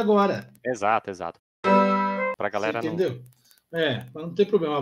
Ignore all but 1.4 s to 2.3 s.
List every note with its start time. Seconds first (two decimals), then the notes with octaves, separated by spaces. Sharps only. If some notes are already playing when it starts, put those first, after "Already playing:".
1.64 G3 B3 E6
2.16 C5